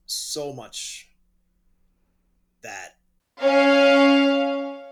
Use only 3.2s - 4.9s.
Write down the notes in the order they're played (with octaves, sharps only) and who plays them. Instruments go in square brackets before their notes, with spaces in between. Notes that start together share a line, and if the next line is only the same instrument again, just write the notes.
[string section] C#4 F5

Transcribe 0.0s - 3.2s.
so much that